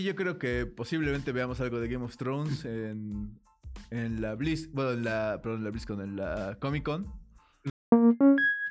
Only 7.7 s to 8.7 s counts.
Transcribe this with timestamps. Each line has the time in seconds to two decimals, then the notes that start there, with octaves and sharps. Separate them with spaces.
7.92 A#3
8.21 C#4
8.38 G#6